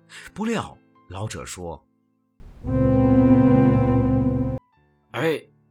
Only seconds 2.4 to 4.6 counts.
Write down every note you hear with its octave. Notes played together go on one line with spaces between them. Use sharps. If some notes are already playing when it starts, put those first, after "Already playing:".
C#2 A#2 B3 C4